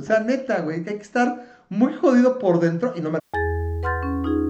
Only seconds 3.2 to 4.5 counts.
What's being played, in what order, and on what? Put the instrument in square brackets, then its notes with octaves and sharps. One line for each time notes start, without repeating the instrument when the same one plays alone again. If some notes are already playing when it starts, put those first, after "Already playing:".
[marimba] E2 G#4 A6
B4 F#5 C6 F6 G6 A6
C#4
D#4 F4 G#4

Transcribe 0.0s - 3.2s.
O sea, neta, güey, que hay que estar muy jodido por dentro, y no me